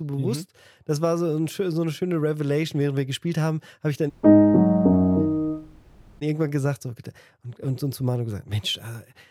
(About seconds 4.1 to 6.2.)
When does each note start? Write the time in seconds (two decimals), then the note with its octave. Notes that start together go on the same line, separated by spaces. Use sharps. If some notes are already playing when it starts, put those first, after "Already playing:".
4.23 G#2 D#4
4.54 F#3
4.85 F#2
5.15 D#3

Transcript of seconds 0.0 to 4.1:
bewusst, mhm. das war so, ein, so, eine schöne Revelation, während wir gespielt haben, habe ich dann